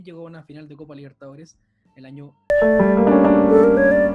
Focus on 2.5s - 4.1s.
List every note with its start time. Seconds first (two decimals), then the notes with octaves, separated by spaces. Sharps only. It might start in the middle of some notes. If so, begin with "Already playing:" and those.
Already playing: D5
2.62 A3
2.79 G3
2.97 A#3
3.07 D4
3.11 C#4
3.25 D4
3.50 A4
3.64 A#4
3.77 C#5
3.91 D5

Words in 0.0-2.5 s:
llegó a una final de Copa Libertadores el año